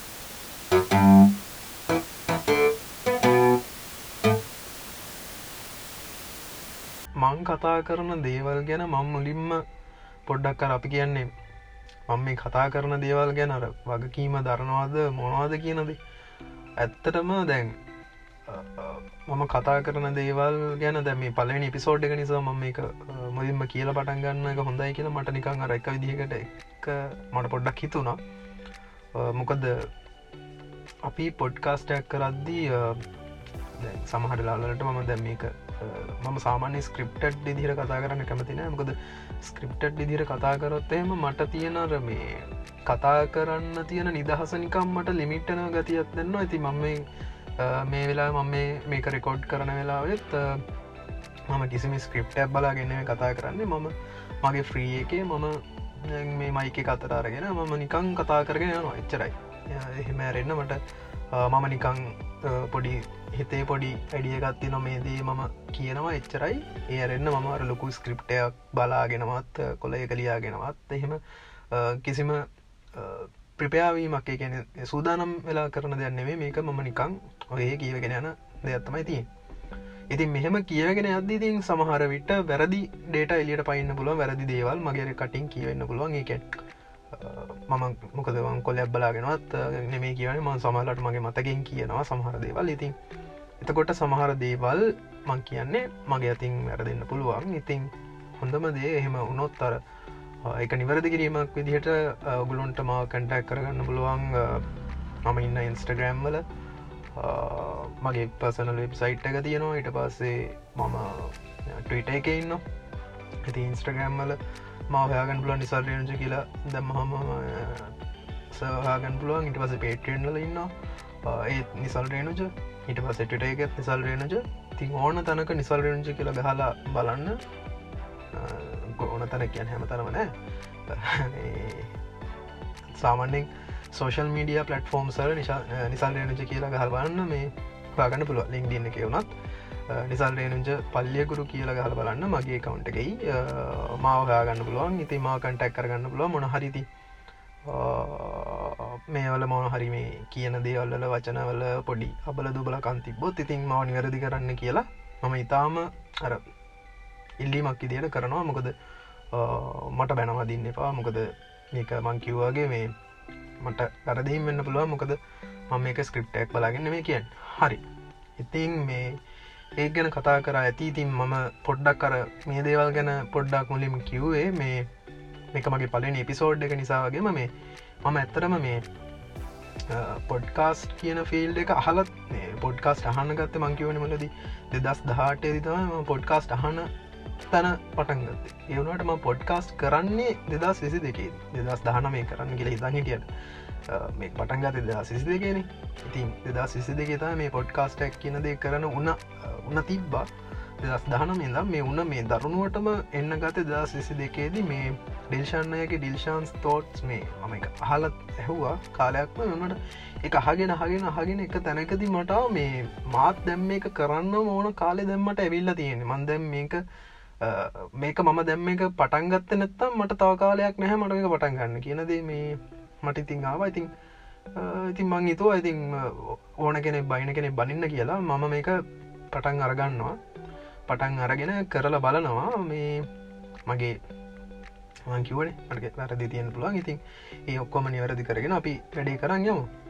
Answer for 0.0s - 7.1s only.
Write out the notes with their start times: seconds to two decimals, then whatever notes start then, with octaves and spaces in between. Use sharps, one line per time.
0.72 F#2 F#3
0.91 G2 G3
1.89 E2 E3
2.29 E2 E3
2.47 D2 D3
3.06 B3
3.23 B2 B3
4.24 A2 A3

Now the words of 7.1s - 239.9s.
මං කතා කරන දේවල් ගැන මං මුලින්ම පොඩ්ඩක් කර අපි කියන්නේ මං මේ කතා කරන දේවල් ගැන අර වගකීම දරනවාද මොනවාද කියනදේ? ඇත්තටම දැන් මම කතා කරන දේවල් ගැන දැම පලනි පිසෝඩ් එක නිසා මම එක මුලින්ම කියල පටන් ගන්න එක හොඳයි කියලා මට නිකං අර එක විදිහකට එක මට පොඩ්ඩක් හිතුුණා. මොකද අපි පොඩ්කාස්ටයක් කරද්දී සමහට ලාලට මම දැම් මේක මම සාමාන්‍ය ස්ක්‍රප්ටඩ් දිදිර කතා කරන්න කැමතින මොකද ස්ක්‍රප්ටඩ් දිදිර කතා කරොත්තේම මට තියෙනර මේ කතා කරන්න තියෙන නිදහසනිකම් මට ලිමිට්ටන ගතියක් දෙන්න ඇති මම මේ වෙලා මම මේක රෙකෝඩ් කරන වෙලාවෙත් මම කිසිම ස්ක්‍රප්ටක් බලාගෙන කතා කරන්නේ. මම මගේ ෆ්‍රී එකේ මම මේ මයික කතරාරගෙන මම නිකං කතා කරගෙන යනවා. එච්චරයි. එහෙම ඇරෙන්න්න මට මම නිකං පොඩි හිතේ පොඩි ඇඩිය ගත්ති නොමේදී මම කියනවා එච්චරයි. ඒරෙන්න්න මම ලොකු ස්ක්‍රප්ටයක් බලාගෙනවත් කොළ එක ලියාගෙනවත් එහෙම කිසිම ප්‍රපයාවීමක් ගැන සූදානම් වෙලා කරන දෙයන්නෙවේ මේක මම නිකං ඔය කියවගෙන යන දෙයක්ත්තමයි තිය ඉතින් මෙහෙම කියගෙන අදදිතින් සමහර විට වැරදි ඩේට එලියට පයින්න පුළුව වැරදි දේවල් මගේ කටින් කියවෙන්න පුළුවන්. එක මම මොකදවන් කොල්ලැබ් බලාගෙනවත් නෙමේ කියවන ම සමහලට මගේ මතකින් කියනවා සමහර දේවල්. ඉතින් එතකොට සමහර දේවල් මං කියන්නේ මගේ අතින් වැරදින්න පුළුවන්. ඉතින් හොඳම දේ එහෙම උනොත්තර එක නිවැරදි කිරීමක් විදිහට ඔගුලොන්ට මා කැන්ටක් කරගන්න පුළුවන්. මම ඉන්න ඉන්ස්ටග්‍රෑම් වල මගේ පසනල් වෙබ්සයිට් එක තියෙනවා. ඊට පස්සේ මම ටවිට එක ඉන්න ඇති ඉන්ස්ට්‍රගෑම් වල මහයාගන් පුලන් නිසල්රයනජ කියලා. දැම්මහම සහගන් පුළුවන්. ඉට පස පේටෙන්ල ඉන්න ඒත් නිසල් රේනුජ ඊට පස ට එකත් නිසල් රේනජ තින් ඕන තනක නිසල් රේනජ කියලා ගහලා බලන්න. ඕන තැන කියන් හැමතරම නෑ. සාමන්‍යෙන් සෝෂල් මීඩිය පලටෆෝර්ම් සර නිසල් රේනුච කියලා ගහල්බන්න මේ පාගන්න පුළුව ලිින් දින්න කියවුණත් නිසල් රේනුජ පල්ලියකුරු කියලා ගහල බලන්න මගේ කවුන්ටකයි මාවගාගන්න පුළුවන්. ඉති මා කටැක් කරගන්න පුළුව මොන හරිති මේවල මොන හරි මේ කියන දේවල්ල වචනවල පොඩි අබල දුබල කන්තිබොත් ඉතින් මව නිවැරදි කරන්න කියලා මම ඉතාම අර ඉල්ලීමක් ඉදියට කරනවා. මොකද මට බැනවදින්න එපා. මොකද මේක මංකිව්වාගේ මේ මට වැරදිීම් වෙන්න පුළුව මොකද මම මේක ස්ක්‍රප්ටක් බලාගන්න මේ කියන් හරි. ඉතින් මේ ඒ ගැන කතා කර ඇති. ඉතින් මම පොඩ්ඩක් කර මේ දේවල් ගැන පොඩ්ඩක් මුලින් කිව්වේ මේ මේක මගේ පලෙන එපිසෝඩ් එක නිසාවගේම මේ මම ඇත්තරම මේ පොඩ්කාස්ට් කියන ෆිල්් එක අහලත් පොඩ්කාස්ට අහන්න ගත්ත මංකිවන මලද දෙදස් දහටේ දිතම පොඩ්කාස්ට අහන්න තැන පටන්ගත් ඒවනට ම පොඩ්කාස්ට් කරන්නේ දෙදස් විසි දෙකේ. දෙදස් දහන මේ කරන්න කියල හිතන්න හිටියට. මේ පටන්ගත දෙදා සිසි දෙගෙන ඉතින් දෙදා සිසි දෙකේතා මේ පොඩ්කාස්ටක් කියන දේ කරන උන්න උන්න තිබ්බා. දෙදස් දහනම ඉදම් මේ උන්න මේ දරුණුවටම එන්න ගත දා සිසි දෙකේදී මේ ඩිල්ෂන්නයගේ ඩිල්ෂන්ස් තෝට්ස් මේ මම එක අහලත් ඇහුවා කාලයක්ම වන්නට එක අහගෙන අහගෙන අහගෙන එක තැනකති මට මේ මාත් දැම් එක කරන්න ඕන කාලෙ දැම්මට ඇවිල්ල තියෙන මන්දැම් මේක මේක මම දැම්ම එක පටන්ගත්ත නැත්තම් මට තවකාලයක් නැහැ මට එක පටන් ගන්න කියනද මේ මට ඉතිං ආවා. ඉතින් ඉතින් මං හිතුව ඉතින් ඕන කෙනෙ බයින කෙනෙ බනින්න කියලා. මම මේක පටන් අරගන්නවා. පටන් අරගෙන කරලා බලනවා. මේ මගේ මංකිවනේ මට වැරදි තියන්න පුළුවන්. ඉතින් ඒ ඔක්කොම නිවැරදි කරගෙන අපි වැඩේ කරන්න යමු.